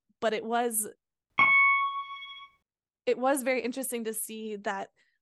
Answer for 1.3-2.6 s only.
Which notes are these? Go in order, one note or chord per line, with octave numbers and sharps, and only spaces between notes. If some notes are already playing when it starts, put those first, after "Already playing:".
C#6